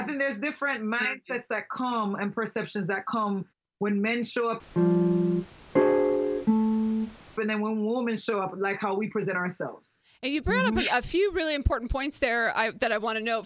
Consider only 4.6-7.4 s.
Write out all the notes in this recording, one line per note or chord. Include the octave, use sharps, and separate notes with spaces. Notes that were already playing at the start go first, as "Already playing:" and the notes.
F3 G3
D4 F#4 G#4 C5
A3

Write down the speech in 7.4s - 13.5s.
and then when women show up, like how we present ourselves. And you brought mm-hmm. up a, a, few really important points there I, that I want to note.